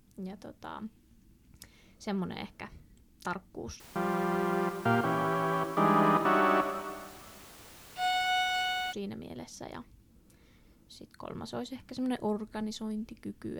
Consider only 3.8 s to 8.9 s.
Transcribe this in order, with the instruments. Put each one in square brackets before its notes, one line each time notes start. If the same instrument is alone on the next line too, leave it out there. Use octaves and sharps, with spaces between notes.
[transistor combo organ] F3 G3
A#2 G4 F5
E3 C#4 G4
E3 G3 G#3 D4 D#4
G3 D4 D#4 F#4 C#5 E5
[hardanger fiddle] F#5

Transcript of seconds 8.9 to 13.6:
siinä mielessä. Ja sitten kolmas olisi ehkä semmoinen organisointikyky,